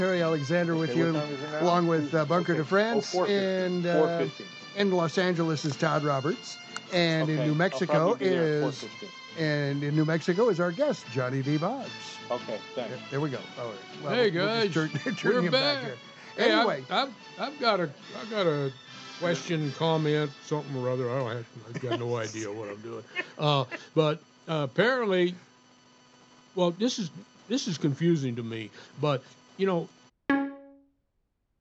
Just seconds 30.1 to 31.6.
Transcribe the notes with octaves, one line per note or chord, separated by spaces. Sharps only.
C#4